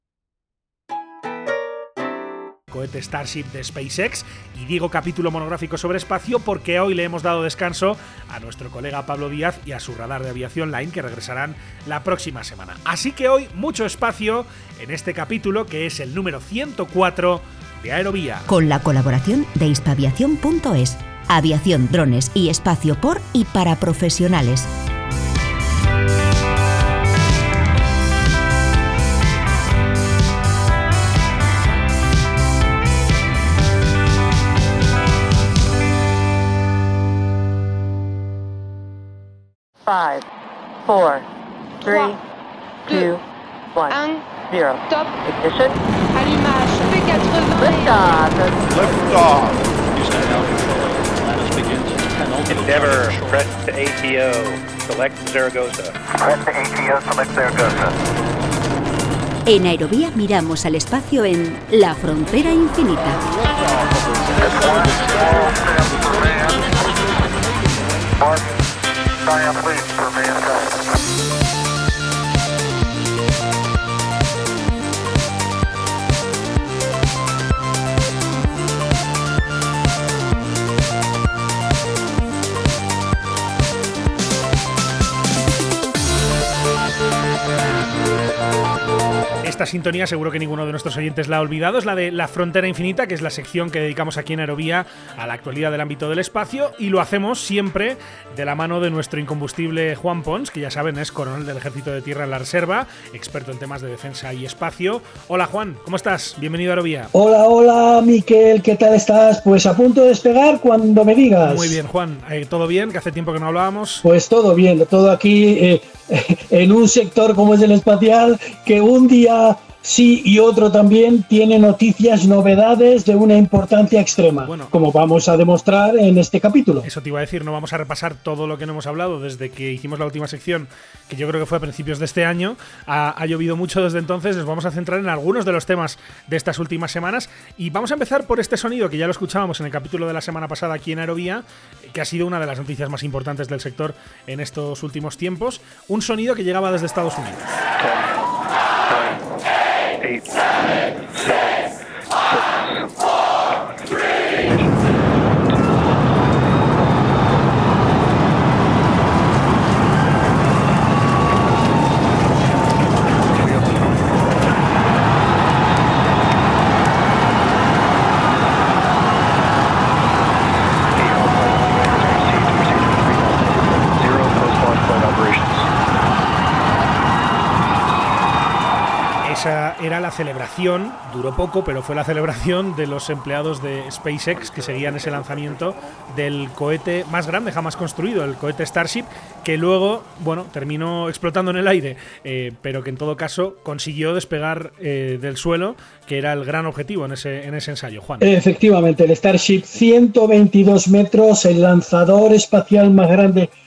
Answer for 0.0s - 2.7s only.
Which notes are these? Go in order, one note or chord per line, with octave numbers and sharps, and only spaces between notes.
E4 G#5
E3 B3 A4 G5
A#4 C#5 D5
F#3 A3 C4 D4 E4 G4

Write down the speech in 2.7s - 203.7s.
cohete Starship de SpaceX. Y digo capítulo monográfico sobre espacio porque hoy le hemos dado descanso a nuestro colega Pablo Díaz y a su radar de aviación Line, que regresarán la próxima semana. Así que hoy mucho espacio en este capítulo que es el número 104 de Aerovía. Con la colaboración de hispaviación.es, aviación, drones y espacio por y para profesionales. Five, four, three. 2, 1, 0. Top. Ignition. Allumage. P80. Liftoff. Liftoff. Endeavour, press to ATO, select Zaragoza. Press to ATO, select Zaragoza. En Aerovía miramos al espacio en La Frontera Infinita. Leap for mankind. Esta sintonía seguro que ninguno de nuestros oyentes la ha olvidado, es la de La Frontera Infinita, que es la sección que dedicamos aquí en Aerovía a la actualidad del ámbito del espacio y lo hacemos siempre de la mano de nuestro incombustible Juan Pons, que ya saben es coronel del Ejército de Tierra en la Reserva, experto en temas de defensa y espacio. Hola Juan, ¿cómo estás? Bienvenido a Aerovía. Hola, hola, Miquel, ¿qué tal estás? Pues a punto de despegar cuando me digas. Muy bien, Juan, eh, ¿todo bien? Que hace tiempo que no hablábamos. Pues todo bien, todo aquí eh, en un sector como es el espacial, que un día sí y otro también tiene noticias, novedades de una importancia extrema, Bueno. como vamos a demostrar en este capítulo. Eso te iba a decir, no vamos a repasar todo lo que no hemos hablado desde que hicimos la última sección, que yo creo que fue a principios de este año. Ha, ha llovido mucho desde entonces, nos vamos a centrar en algunos de los temas de estas últimas semanas. Y vamos a empezar por este sonido que ya lo escuchábamos en el capítulo de la semana pasada aquí en Aerovía, que ha sido una de las noticias más importantes del sector en estos últimos tiempos. Un sonido que llegaba desde Estados Unidos. Eight, seven, six, Era la celebración, duró poco, pero fue la celebración de los empleados de SpaceX que seguían ese lanzamiento del cohete más grande jamás construido, el cohete Starship, que luego, bueno, terminó explotando en el aire, eh, pero que en todo caso consiguió despegar eh, del suelo, que era el gran objetivo en ese, en ese ensayo, Juan. Efectivamente, el Starship 122 metros, el lanzador espacial más grande